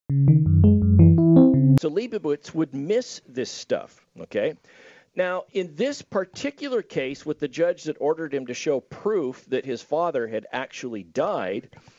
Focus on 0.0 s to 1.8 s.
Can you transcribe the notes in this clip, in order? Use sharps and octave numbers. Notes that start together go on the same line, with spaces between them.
C#3
D#3
F#2
G#3
F#2
E3
E4
C4
C#3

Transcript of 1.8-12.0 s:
So Leibowitz would miss this stuff, okay? Now, in this particular case, with the judge that ordered him to show proof that his father had actually died,